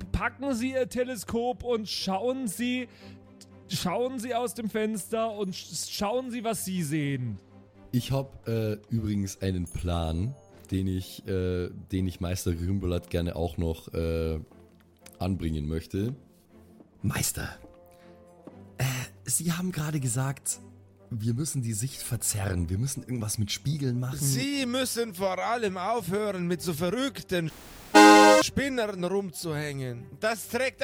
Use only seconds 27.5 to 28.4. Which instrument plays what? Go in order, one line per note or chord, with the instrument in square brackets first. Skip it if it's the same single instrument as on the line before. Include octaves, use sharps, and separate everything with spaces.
[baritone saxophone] G#3 [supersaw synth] D#4 C5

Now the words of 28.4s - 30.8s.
Spinnern rumzuhängen. Das trägt